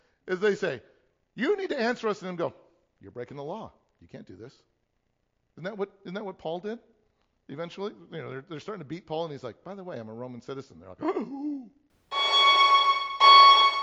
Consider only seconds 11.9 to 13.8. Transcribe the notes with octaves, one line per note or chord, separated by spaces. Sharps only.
C#6
C#6